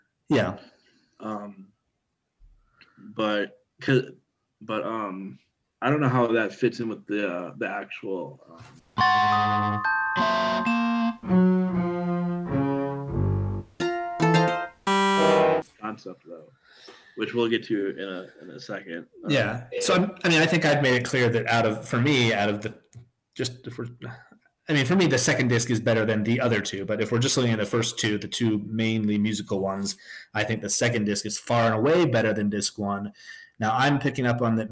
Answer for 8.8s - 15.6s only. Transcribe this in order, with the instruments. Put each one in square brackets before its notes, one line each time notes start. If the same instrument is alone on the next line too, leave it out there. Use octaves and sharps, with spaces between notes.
[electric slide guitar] G#2 F#5 [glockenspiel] C6 C#6 A6
[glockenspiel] D#6
A5 G6
[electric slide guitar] F#3 A#3 E5 [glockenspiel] C6
[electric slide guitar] A#3 [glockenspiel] E7
[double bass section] F#3
F3
C#3
G1
[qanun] F4 A#5
E3 A4
C5 D#5 F5 A#5
C5
[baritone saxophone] G3
[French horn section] F#2 D#3 E3